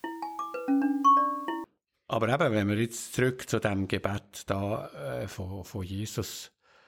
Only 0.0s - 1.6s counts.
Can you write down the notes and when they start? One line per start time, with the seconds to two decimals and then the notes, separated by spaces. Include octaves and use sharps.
0.04 E4
0.22 G#5
0.39 D6
0.54 B4
0.68 C#4
0.82 D4
1.05 C#6
1.17 D5
1.48 E4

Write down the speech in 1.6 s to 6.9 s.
Aber eben, wenn wir jetzt zurück zu dem Gebet da äh, von, von Jesus